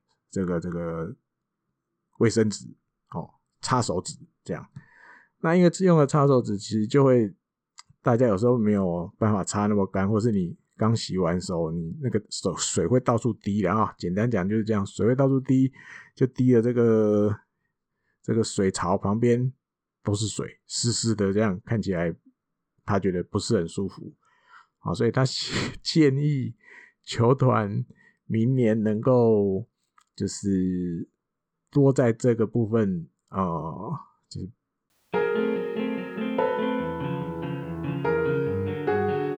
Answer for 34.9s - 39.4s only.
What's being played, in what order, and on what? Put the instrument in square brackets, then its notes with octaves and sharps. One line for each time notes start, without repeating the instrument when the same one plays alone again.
[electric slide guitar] F#3 [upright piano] G#4 A#4
[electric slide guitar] A3 C4
F#3
A3 C4
F#3
A3 C4
[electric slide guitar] F#3 [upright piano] A4 B4
[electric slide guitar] A3 C4
E2
C#3 F3
E2
C#3 F3
E2
C#3 F3
[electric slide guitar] E2 [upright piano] G#4 A#4
[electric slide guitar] C#3 F3
G2
D3 F#3
[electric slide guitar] G2 [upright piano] F#4 G#4
[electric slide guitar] D3 F#3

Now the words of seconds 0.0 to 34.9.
这个这个卫生纸，哦，擦手指这样。那因为用了擦手指，其实就会大家有时候没有办法擦那么干，或是你。刚洗完手，你那个手水会到处滴，然后简单讲就是这样，水会到处滴，就滴了这个这个水槽旁边都是水，湿湿的，这样看起来他觉得不是很舒服，所以他建议球团明年能够就是多在这个部分啊、就是